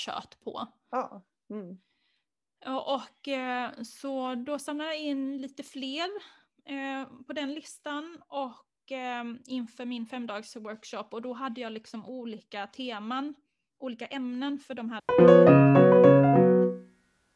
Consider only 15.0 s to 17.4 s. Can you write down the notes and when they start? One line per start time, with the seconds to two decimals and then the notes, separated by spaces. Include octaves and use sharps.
15.09 B4
15.18 F3 B3
15.28 C#5
15.47 C#3 D#5
15.75 F#3 B3 C#5
15.92 B4
16.04 C#3 C#5
16.23 F5
16.33 F#3 B3